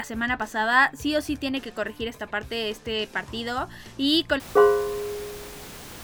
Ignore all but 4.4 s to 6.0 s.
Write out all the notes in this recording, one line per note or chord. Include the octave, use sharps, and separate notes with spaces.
G#4 C5 F5 B5 C6